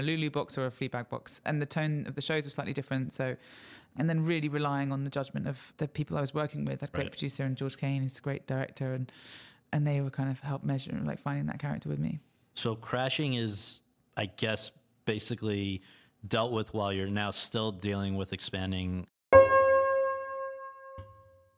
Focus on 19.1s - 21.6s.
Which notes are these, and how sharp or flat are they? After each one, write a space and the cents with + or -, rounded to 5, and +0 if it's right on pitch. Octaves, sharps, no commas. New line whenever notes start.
C5 +45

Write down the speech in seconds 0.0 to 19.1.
a Lulu box or a Fleabag box, and the tone of the shows was slightly different. So. And then really relying on the judgment of the people I was working with. Had a great Right. producer and George Kane, who's a great director, and and they were kind of help measure like finding that character with me. So crashing is, I guess, basically dealt with while you're now still dealing with expanding